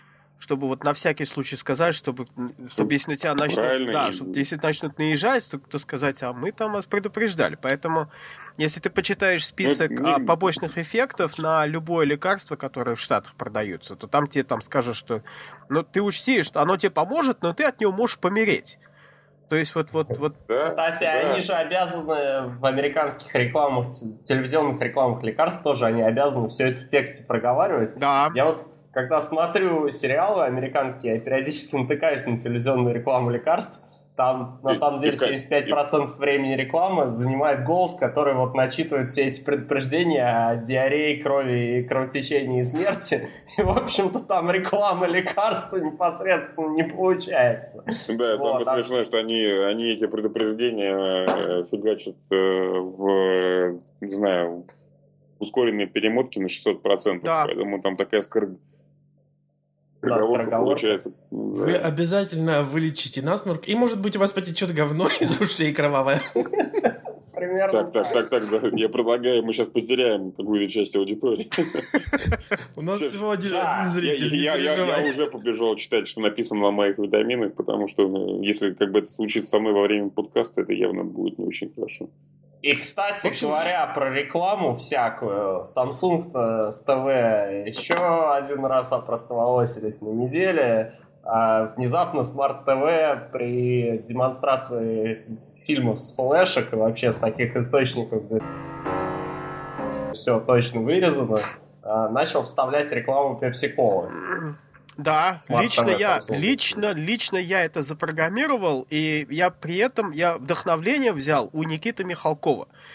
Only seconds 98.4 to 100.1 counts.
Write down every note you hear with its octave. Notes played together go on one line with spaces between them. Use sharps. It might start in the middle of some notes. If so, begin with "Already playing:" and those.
Already playing: F#1 E2 C#3 E3
F#1 F#2 D#3 F#3
D#2 C#3 G#3 C4